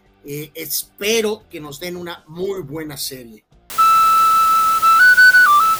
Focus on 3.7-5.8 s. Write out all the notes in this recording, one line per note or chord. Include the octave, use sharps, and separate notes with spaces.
E6
E6
F#6
F#6
F#6
D6
E6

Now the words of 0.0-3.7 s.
Eh, espero que nos den una muy buena serie.